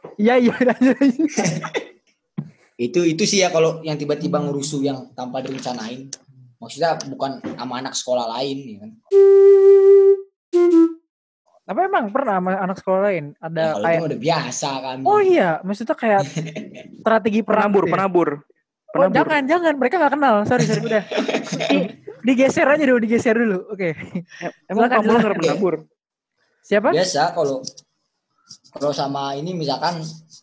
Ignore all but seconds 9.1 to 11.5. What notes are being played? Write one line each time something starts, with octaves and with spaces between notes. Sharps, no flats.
G4
F4
E4